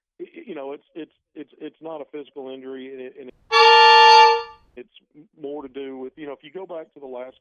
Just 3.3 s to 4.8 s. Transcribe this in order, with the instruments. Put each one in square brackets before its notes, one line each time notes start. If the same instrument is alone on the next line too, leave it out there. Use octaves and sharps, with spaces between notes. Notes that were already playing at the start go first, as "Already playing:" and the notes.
[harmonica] A#4 A5 D6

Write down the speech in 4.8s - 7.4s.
it's more to do with you know, if you go back to the last